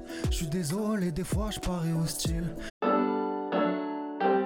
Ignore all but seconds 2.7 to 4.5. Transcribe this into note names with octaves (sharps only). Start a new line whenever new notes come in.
G3 B3 D4 A4
F#3 A3 D4
G3 C4 G4